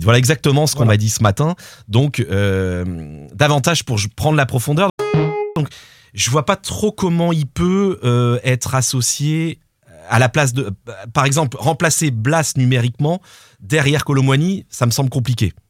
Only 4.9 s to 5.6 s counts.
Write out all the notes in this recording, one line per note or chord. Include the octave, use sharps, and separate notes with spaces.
G#4
D#3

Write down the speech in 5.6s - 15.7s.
Donc, je vois pas trop comment il peut euh, être associé à la place de, par exemple, remplacer Blas numériquement derrière Colomwani, ça me semble compliqué.